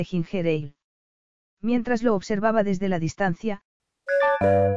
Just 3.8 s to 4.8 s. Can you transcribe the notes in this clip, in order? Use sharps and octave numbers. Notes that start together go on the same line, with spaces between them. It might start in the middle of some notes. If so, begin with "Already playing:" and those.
C#5 F#6 G#6
A5 D6 A6
G2 B4 D5 F5